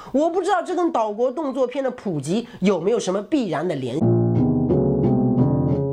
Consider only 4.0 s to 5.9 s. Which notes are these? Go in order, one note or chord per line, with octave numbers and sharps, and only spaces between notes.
A#1 A#2 F3
E2 C3 D#3
D2 C#3 F#3 B3
C2 B2 G#3 C4
F1 F2 D3
C#3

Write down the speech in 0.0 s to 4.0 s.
我不知道这跟岛国动作片的普及有没有什么必然的联。